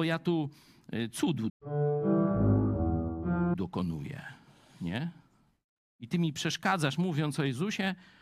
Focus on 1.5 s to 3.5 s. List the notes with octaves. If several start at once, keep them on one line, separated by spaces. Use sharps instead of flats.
D3
E3 G3
G#1
E2
F3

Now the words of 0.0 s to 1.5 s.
ja tu y, cudu